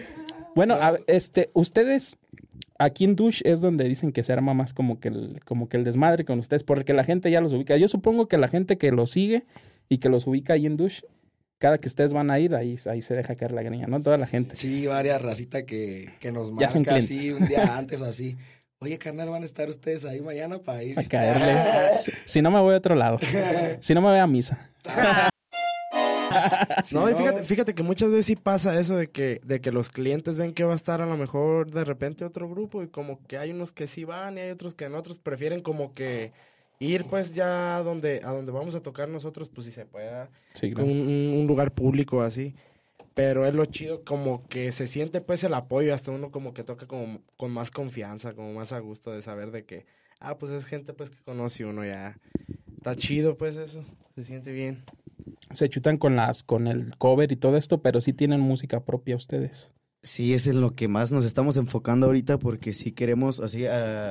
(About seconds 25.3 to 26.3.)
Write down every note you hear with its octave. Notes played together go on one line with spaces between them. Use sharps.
F5
B3 D4 F4 G#4 D#5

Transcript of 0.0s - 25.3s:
Bueno, a- este, ustedes aquí en Dush es donde dicen que se arma más como que el, como que el desmadre con ustedes, porque la gente ya los ubica. Yo supongo que la gente que los sigue y que los ubica ahí en Dush, cada que ustedes van a ir, ahí, ahí se deja caer la greña, ¿no? Toda la gente. Sí, varias racitas que, que nos Ya marca así un día antes o así. oye, carnal, van a estar ustedes ahí mañana para ir. A caerle. si no me voy a otro lado. Si no me voy a misa.